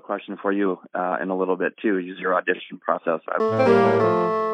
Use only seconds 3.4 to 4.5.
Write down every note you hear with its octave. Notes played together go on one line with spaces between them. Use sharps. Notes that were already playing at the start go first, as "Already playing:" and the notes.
Already playing: A3
A2
C4
A2 G3 A#3
A2
G3
F3 A3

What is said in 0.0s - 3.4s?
question for you uh, in a little bit too. Is your audition process? I